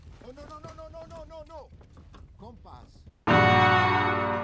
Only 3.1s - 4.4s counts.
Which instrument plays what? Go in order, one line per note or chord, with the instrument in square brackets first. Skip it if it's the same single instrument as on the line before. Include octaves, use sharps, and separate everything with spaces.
[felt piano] A#1 G2 [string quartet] F#4 F#5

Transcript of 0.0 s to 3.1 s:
Oh, no, no, no, no, no, no, no, no. Compás,